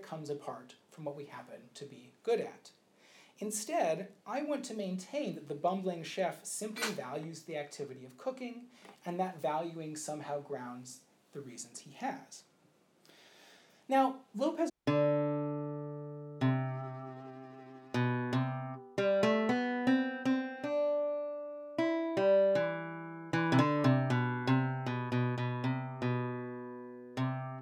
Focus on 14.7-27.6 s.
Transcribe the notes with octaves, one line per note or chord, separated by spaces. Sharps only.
D3
C3
B2
C3
G3
A3
B3
C4
C4
D4
E4
G3
E3
E3
C3
D3
C3
B2
C3
B2
B2
B2
C3
B2
C3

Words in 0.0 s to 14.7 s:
comes apart from what we happen to be good at. Instead, I want to maintain that the bumbling chef simply values the activity of cooking, and that valuing somehow grounds the reasons he has. Now, Lopes